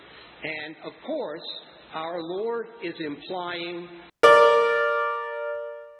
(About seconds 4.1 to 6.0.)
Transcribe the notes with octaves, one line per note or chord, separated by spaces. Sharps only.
A#4 D5